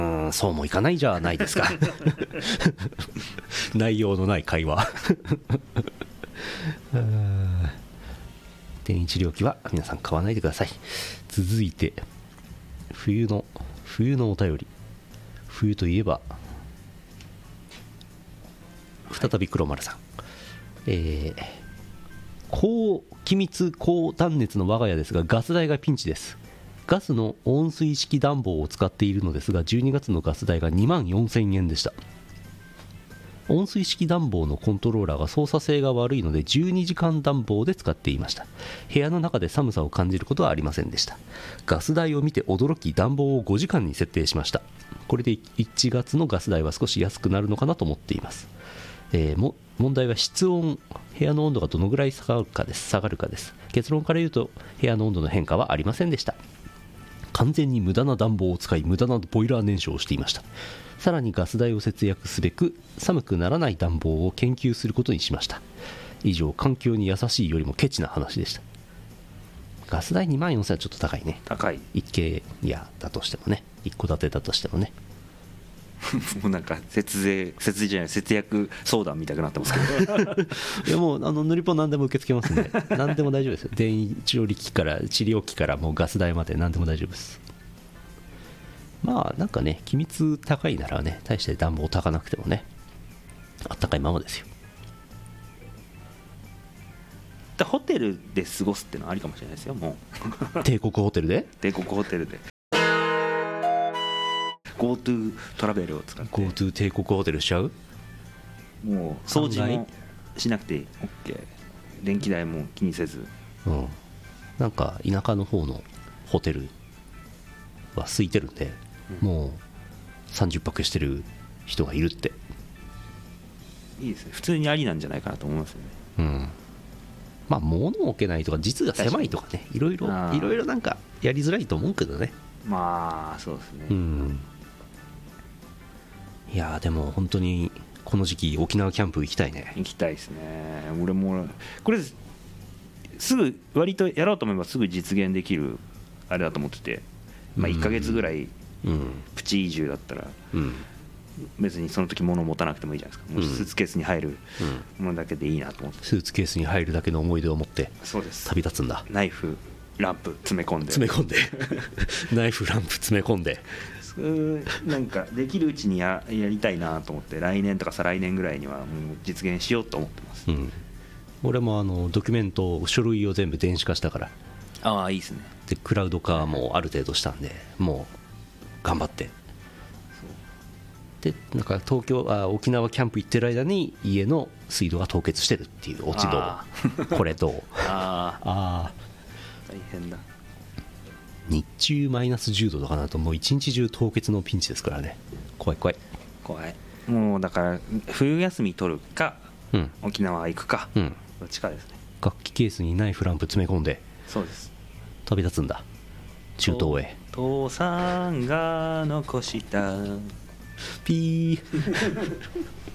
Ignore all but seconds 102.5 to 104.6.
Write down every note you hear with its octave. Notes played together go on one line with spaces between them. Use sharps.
E3 G#3 A#4
F5
B5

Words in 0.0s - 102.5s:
んそうもいかないじゃないですか。内容のない会話。電位治療器は皆さん買わないでください。続いて冬の冬のお便り。冬といえば再び黒丸さん。えー高気密高断熱の我が家ですがガス代がピンチです ガスの温水式暖房を使っているのですが12月のガス代が2万4000円でした。温水式暖房のコントローラーが操作性が悪いので12時間暖房で使っていました。部屋の中で寒さを感じることはありませんでした。ガス代を見て驚き暖房を5時間に設定しました。これで1月のガス代は少し安くなるのかなと思っています。えーも問題は室温部屋の温度がどのぐらい下がるかです。下がるかです。結論から言うと部屋の温度の変化はありませんでした。完全に無駄な暖房を使い無駄なボイラー燃焼をしていました。さらにガス代を節約すべく寒くならない暖房を研究することにしました。以上環境に優しいよりもケチな話でした。ガス代2万4000はちょっと高いね。高い。一軒家だとしてもね。一戸建てだとしてもねもうなんか節税節税じゃない節約相談みたくなってますけど。いやもうあの塗りポン何でも受け付けますんで 何でも大丈夫ですよ。電位調理器から治療器からもうガス代まで何でも大丈夫です。まあなんかね機密高いならね大して暖房高なくてもねあったかいままですよ。でホテルで過ごすっていうのはありかもしれないですよもう。帝国ホテルで？帝国ホテルで。